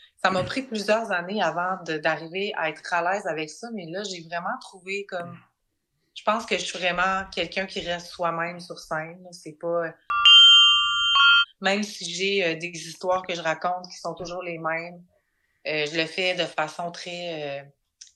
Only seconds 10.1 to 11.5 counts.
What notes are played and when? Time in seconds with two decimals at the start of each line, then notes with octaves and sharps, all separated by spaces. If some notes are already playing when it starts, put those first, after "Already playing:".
Already playing: D6 F6
10.25 F7 G7
11.15 C#6 F6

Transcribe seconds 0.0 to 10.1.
ça m'a pris plusieurs années avant d'arriver à être à l'aise avec ça. Mais là, j'ai vraiment trouvé comme. Je pense que je suis vraiment quelqu'un qui reste soi-même sur scène. C'est pas.